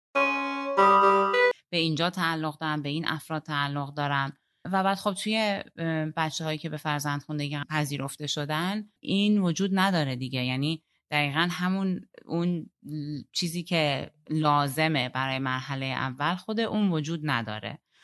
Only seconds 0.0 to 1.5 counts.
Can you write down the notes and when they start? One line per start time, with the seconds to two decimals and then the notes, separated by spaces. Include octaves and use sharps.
0.15 C#4 C6 D#7
0.77 G3 B5 D6 D#6
1.02 G3
1.33 B4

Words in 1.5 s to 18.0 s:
به اینجا تعلق دارم به این افراد تعلق دارم و بعد خب توی بچه هایی که به فرزند خوندگی پذیرفته شدن این وجود نداره دیگه. یعنی دقیقا همون اون چیزی که لازمه برای مرحله اول خود اون وجود نداره.